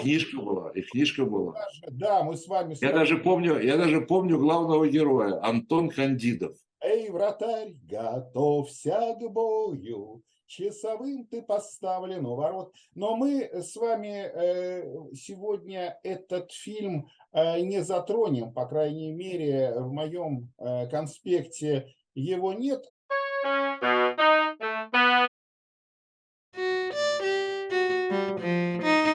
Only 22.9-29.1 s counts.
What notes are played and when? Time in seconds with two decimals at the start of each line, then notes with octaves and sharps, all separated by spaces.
23.10 C#5
23.44 C#4
23.82 B2
24.19 D#4
24.62 A3
24.94 B3
26.55 F#4
26.94 D5
27.24 G4
27.71 F#4
28.10 G3
28.41 F3
28.83 D#4